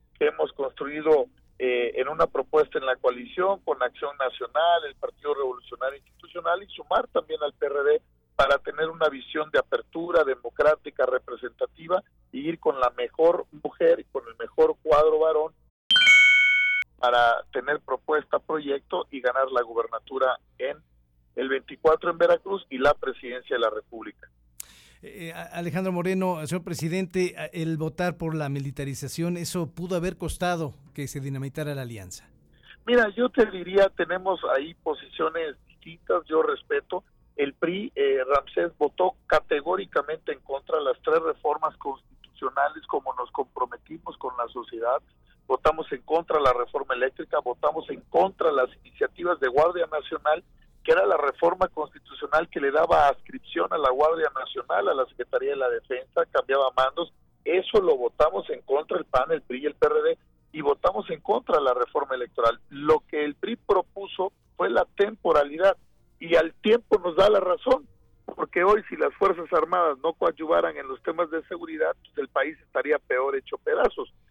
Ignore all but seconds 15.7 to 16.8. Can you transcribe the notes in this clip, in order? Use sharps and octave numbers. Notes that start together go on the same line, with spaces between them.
G7
F#6
D7
C#7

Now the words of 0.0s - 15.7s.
que hemos construido eh, en una propuesta en la coalición con Acción Nacional, el Partido Revolucionario Institucional y sumar también al PRD para tener una visión de apertura democrática, representativa y ir con la mejor mujer y con el mejor cuadro varón